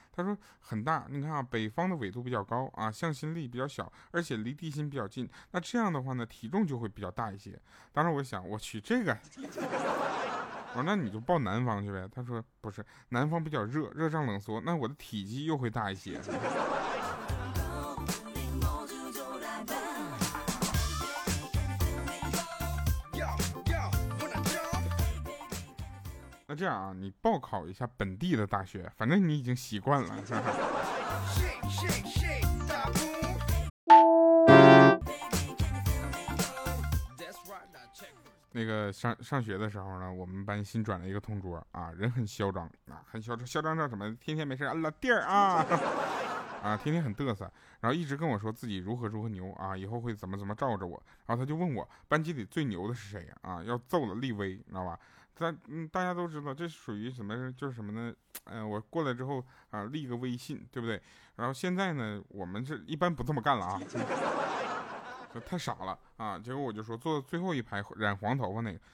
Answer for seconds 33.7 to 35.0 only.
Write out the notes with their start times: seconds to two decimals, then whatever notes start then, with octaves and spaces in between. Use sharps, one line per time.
33.90 E4 A5
34.48 C#3 F#3 F4 G4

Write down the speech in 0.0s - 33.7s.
他说很大。你看啊，北方的纬度比较高啊，向心力比较小，而且离地心比较近。那这样的话呢，体重就会比较大一些。当时我想，我去这个。我说那你就报南方去呗。他说不是，南方比较热，热胀冷缩，那我的体积又会大一些。那这样啊，你报考一下本地的大学，反正你已经习惯了。